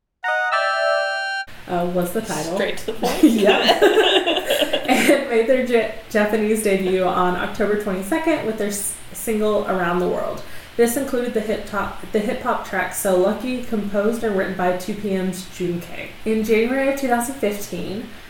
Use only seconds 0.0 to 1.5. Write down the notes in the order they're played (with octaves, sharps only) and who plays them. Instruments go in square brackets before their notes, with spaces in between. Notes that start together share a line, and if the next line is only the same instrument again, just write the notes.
[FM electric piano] D#5 A#5 [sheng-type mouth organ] F#5
[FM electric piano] D5 E5 E6 [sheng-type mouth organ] G5 F6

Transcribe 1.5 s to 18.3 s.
uh, was the title Straight to the point. Yeah. and made their Ja- Japanese debut on October 22nd with their s- single "Around the World." This included the hip hop the hip hop track "So Lucky," composed and written by 2PM's Jun. K. In January of 2015.